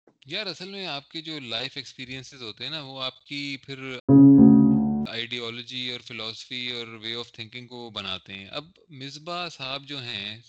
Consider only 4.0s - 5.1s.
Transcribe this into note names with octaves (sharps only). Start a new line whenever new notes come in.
C#3
D2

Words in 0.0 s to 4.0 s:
یار اصل میں آپ کے جو لائف ایکسپیرینسز ہوتے ہیں نا وہ آپ کی پھر